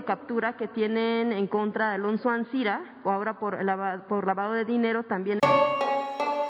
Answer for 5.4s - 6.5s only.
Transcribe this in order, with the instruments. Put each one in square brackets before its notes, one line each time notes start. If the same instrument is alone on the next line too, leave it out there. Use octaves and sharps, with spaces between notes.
[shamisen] D4 [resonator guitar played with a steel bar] C#5
[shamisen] C#4
D4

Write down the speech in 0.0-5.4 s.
captura que tienen en contra de Alonso Ancira, o ahora por, lavado de dinero, también